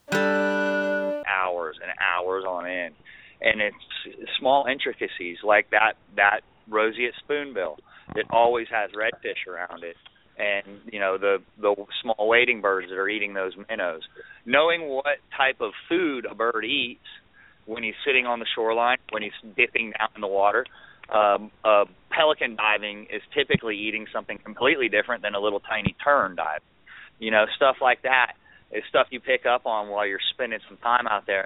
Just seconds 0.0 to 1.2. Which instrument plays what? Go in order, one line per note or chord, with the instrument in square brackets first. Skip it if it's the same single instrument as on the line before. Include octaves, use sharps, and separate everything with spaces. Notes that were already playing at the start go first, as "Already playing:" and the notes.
[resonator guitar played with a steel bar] G3 A4 [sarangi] D4 [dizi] F#6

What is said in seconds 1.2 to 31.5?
hours and hours on end. And it's small intricacies like that that roseate spoonbill that always has redfish around it and you know the the small wading birds that are eating those minnows. Knowing what type of food a bird eats when he's sitting on the shoreline, when he's dipping down in the water, um, uh, pelican diving is typically eating something completely different than a little tiny tern dive. You know, stuff like that is stuff you pick up on while you're spending some time out there.